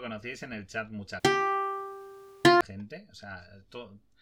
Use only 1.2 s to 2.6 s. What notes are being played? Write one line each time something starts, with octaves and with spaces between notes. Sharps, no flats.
G4
F4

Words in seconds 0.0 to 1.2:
conocéis en el chat mucha